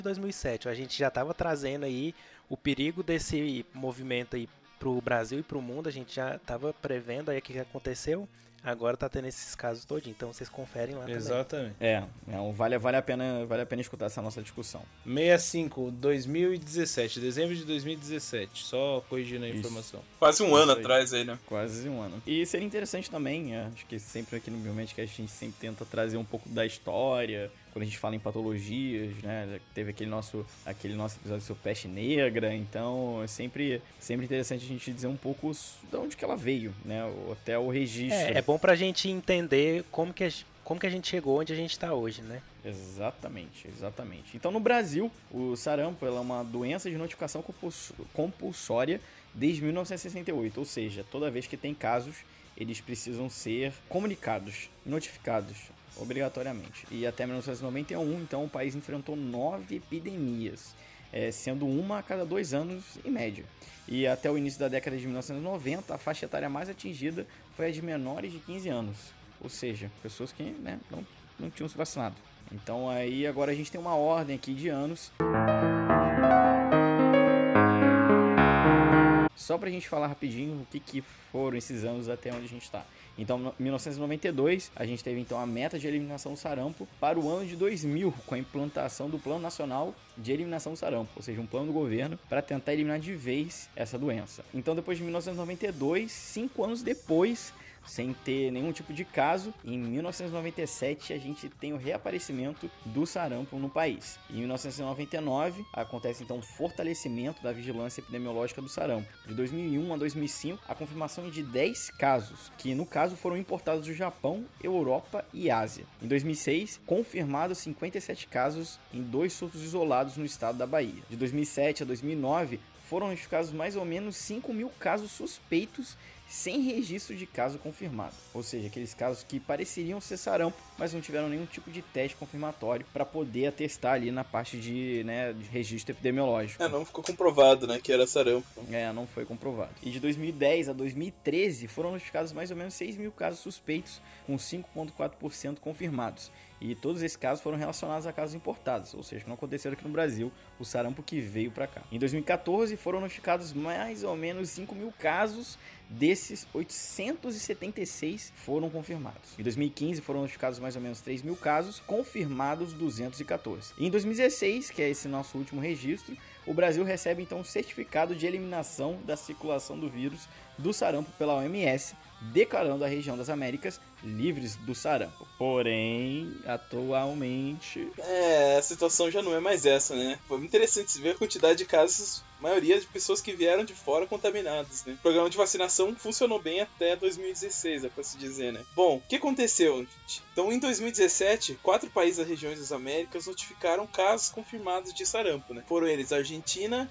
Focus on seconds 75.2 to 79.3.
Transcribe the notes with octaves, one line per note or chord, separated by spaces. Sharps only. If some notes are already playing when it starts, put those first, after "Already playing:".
Already playing: D#2 E3 A4
A2
D#5
E3
D#2 E5
C4
E5
F#5
C4
D#3 D#5
C4
C#5
C4
G#2
C#4
G#3
C#2
D#3
D#3